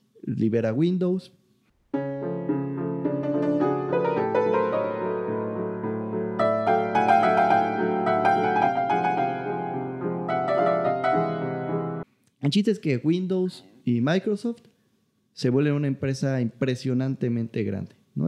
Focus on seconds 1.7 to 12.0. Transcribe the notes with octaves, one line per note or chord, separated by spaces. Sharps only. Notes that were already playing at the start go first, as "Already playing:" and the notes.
C#3 C#4
F3 A3
C#3
F3 A3
C#3 D4
D4
F3 A3
D4
C#3 F#4 G#4
F3 A3 B4
A#4
A2 G4 A4
A4 B4
F#3 A3
A#4 C5
A2 C#5 D#5
F#3 A3
A2
F#3 A3
A2
F#3 A3
A2 D5 E5
F#3 A3 F5 G5
A2 F#5 G#5
F5 G5
F#3 A3 E5 F#5
F5 G5
A2 F5 G5
F#3 A3
A2 E5 F#5
F5 G5
F#3 A3
F#5 G#5
G#5
C3 F5 G5
F5 G5
F3 G#3 F#5 G#5
F#5 G#5
C3 F5 G5
F3 G#3
C3
F3 G#3
C3 E5 F#5
D5 E5
F3 G#3 F5
D5 E5
C3 D#5 F5
E5 F#5
E3 G#3
C3
E3 G#3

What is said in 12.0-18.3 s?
el chiste es que Windows y Microsoft se vuelven una empresa impresionantemente grande, ¿no?